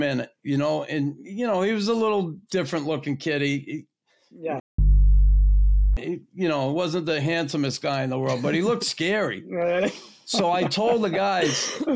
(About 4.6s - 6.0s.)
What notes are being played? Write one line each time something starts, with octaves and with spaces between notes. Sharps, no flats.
G1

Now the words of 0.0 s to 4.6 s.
in, you know, and you know he was a little different looking kid. He, yeah.